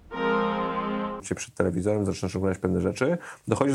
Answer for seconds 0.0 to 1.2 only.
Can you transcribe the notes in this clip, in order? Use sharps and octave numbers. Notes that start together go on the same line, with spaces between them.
F3 G#3 C4 A#4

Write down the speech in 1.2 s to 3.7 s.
cię przed telewizorem, zaczynasz oglądać pewne rzeczy, dochodzisz